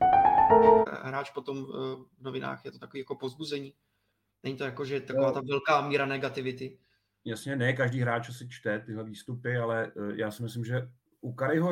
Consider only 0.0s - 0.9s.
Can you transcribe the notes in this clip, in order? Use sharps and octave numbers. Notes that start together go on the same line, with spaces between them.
F#5
G5
G#5
A5
A3 A#4 A#5
A#5